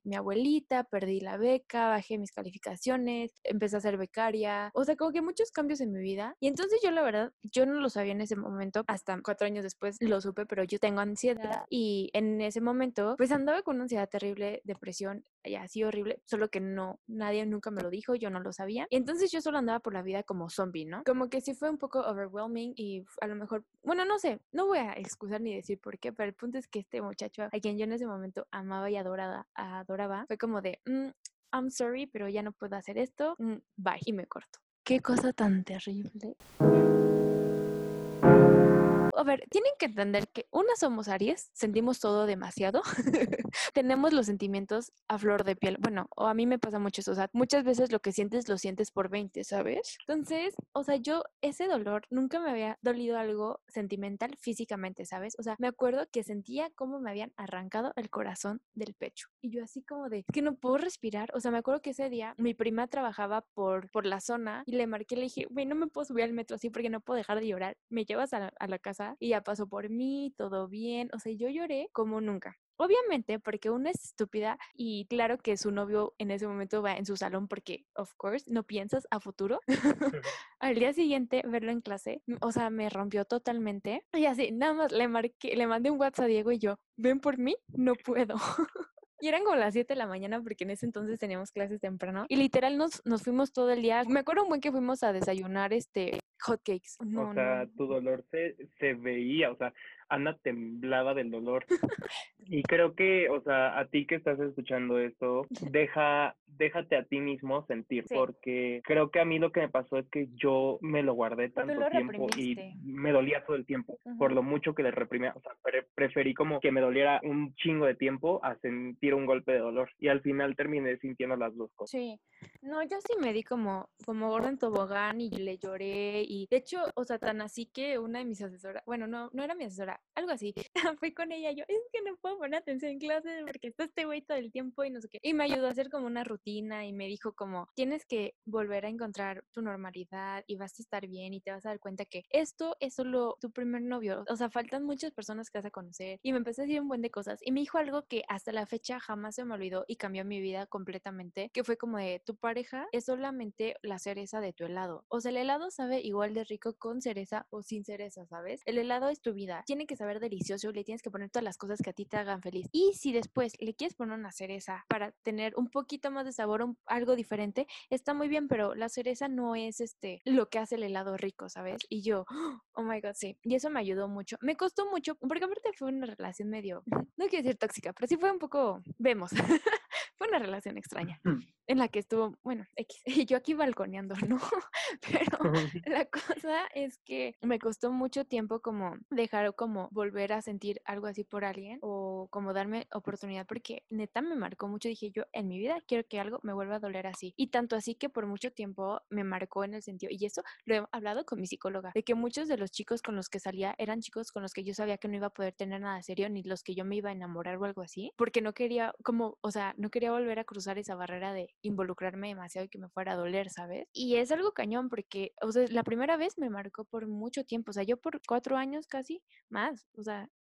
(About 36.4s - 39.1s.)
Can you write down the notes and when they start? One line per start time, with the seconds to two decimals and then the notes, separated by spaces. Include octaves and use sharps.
36.60 D#3 G#3 B3 E4
38.23 D#2 C#3 F3 G#3